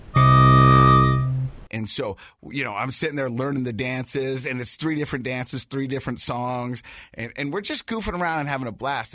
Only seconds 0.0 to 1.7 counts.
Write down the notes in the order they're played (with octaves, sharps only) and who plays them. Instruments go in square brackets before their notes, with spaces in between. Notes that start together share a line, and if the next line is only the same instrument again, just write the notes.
[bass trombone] C2 [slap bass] C3 [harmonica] D#5 D6